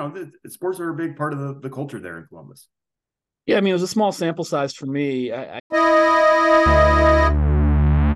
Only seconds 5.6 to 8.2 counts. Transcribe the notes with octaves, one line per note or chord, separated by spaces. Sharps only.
E4 D#5
D2